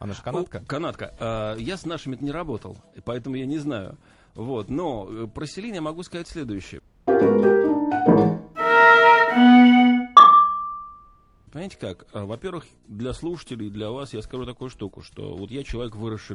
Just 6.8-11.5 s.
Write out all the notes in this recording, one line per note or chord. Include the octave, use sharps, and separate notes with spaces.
C#4 F4 G4 A#4
G#3 B3 F#4 A#4
G4 A#4
D4 D#4
F#5
A1 E3 G#3 D#4 A#4
A#4 E5
B3 F#5
D6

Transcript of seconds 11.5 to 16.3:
Понимаете как? А, во-первых, для слушателей, для вас я скажу такую штуку, что вот я человек, выросший